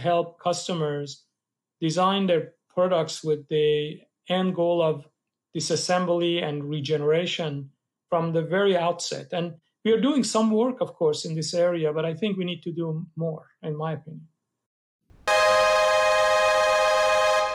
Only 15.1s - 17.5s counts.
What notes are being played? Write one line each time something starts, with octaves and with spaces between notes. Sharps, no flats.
C5 D#5 G#5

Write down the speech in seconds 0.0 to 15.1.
help customers design their products with the end goal of disassembly and regeneration from the very outset. And we are doing some work, of course, in this area, but I think we need to do more, in my opinion.